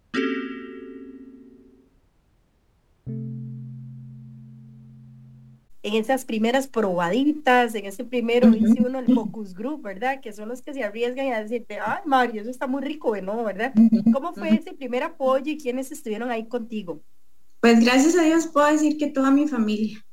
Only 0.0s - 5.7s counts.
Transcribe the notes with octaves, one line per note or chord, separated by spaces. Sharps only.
A#3 C4 C#4 F#4 G4 A4
C3 A3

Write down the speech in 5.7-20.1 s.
En esas primeras probaditas, en ese primero, dice uno, el focus group, ¿verdad? Que son los que se arriesgan a decirte, ay, Mario, eso está muy rico, ¿no? ¿Verdad? ¿Cómo fue ese primer apoyo y quiénes estuvieron ahí contigo? Pues gracias a Dios puedo decir que toda mi familia.